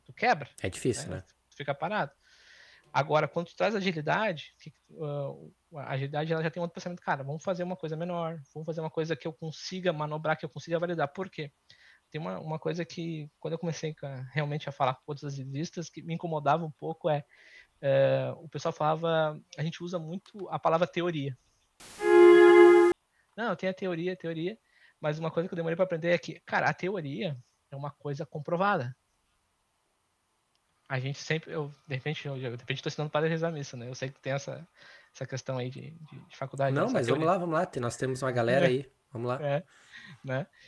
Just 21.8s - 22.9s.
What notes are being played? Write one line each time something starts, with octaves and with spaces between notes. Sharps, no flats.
F4 G#4